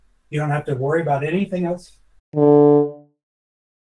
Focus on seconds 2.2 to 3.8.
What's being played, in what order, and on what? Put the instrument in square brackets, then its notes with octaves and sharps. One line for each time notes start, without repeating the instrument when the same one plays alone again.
[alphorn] D3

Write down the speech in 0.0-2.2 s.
You don't have to worry about anything else.